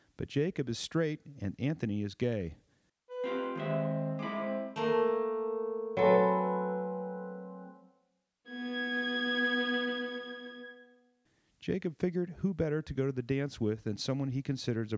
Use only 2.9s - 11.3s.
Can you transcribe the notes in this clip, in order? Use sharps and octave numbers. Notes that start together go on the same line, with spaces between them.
B4
C4 F4 G4
D#3 G#3 C4 E5
G#3 E4 D6
C4
A3 A#3
F#3 C4 A4 B4 G#5
B3 G#6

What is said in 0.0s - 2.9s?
but Jacob is straight and Anthony is gay.